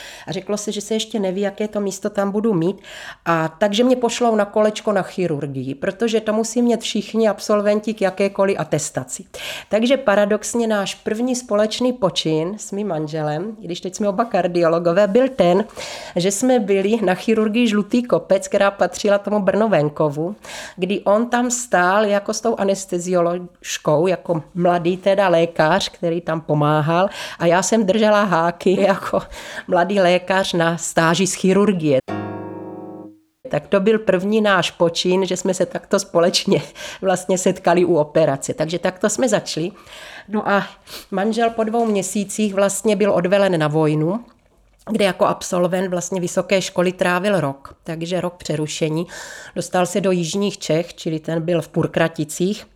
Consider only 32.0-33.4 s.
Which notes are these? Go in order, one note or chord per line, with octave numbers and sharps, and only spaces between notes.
G#2 D#3 F#3 E4 F#4 F5